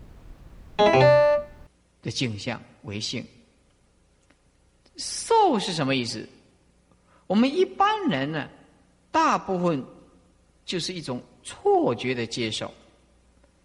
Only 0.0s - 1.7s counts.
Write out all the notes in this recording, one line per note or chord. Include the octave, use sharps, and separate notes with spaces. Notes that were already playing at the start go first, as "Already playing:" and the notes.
G#3
E4
C3
D4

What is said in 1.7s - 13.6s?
的镜像为性，受是什么意思？我们一般人呢，大部分就是一种错觉的接受